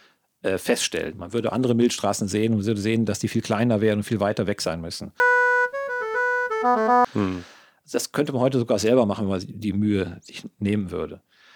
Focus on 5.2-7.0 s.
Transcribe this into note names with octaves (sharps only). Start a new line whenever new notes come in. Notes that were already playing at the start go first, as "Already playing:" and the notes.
Already playing: B4
C#5
B4
A4
B4
A4
B3
A3
B3